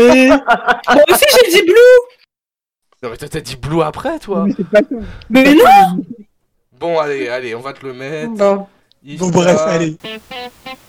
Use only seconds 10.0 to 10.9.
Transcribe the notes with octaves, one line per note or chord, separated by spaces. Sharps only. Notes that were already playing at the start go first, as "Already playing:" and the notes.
A3
C4
B3
C4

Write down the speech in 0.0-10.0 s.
Et... Moi aussi, j'ai dit Blue. Non mais toi t'as dit Blue après toi. Mais c'est pas. Mais non. Bon allez, allez, on va te le mettre. Bon. Ista, Bon, bref, allez.